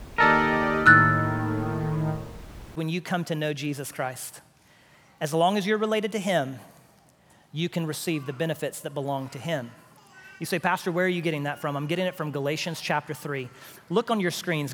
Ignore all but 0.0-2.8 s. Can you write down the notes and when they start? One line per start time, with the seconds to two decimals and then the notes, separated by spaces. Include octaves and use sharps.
0.18 D#2 G4 A4 A#4 D5 D#5
0.86 A2 D#3 E6 F#6 A6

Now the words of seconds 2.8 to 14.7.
when you come to know Jesus Christ. As long as you're related to Him, you can receive the benefits that belong to Him. You say, Pastor, where are you getting that from? I'm getting it from Galatians chapter 3. Look on your screens,